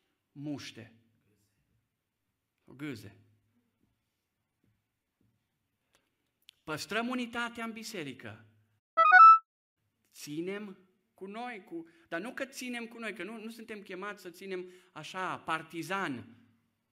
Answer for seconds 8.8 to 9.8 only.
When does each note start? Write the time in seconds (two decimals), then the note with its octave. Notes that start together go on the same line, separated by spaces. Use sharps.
8.98 E5
9.05 D#6
9.12 F#5
9.19 E6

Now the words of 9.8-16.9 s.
Ținem cu noi, cu... dar nu că ținem cu noi, că nu, nu suntem chemați să ținem așa, partizan.